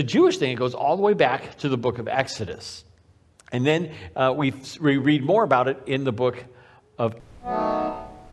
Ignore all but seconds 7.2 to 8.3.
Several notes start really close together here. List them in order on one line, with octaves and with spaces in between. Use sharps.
B3 F#3 A3 D#3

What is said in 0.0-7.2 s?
Jewish thing. It goes all the way back to the book of Exodus. And then uh, we, we read more about it in the book of